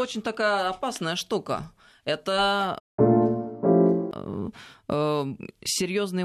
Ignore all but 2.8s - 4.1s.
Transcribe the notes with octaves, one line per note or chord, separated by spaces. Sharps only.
A#2 A3 D4 F4 A4
F3 A3 C#4 E4 G4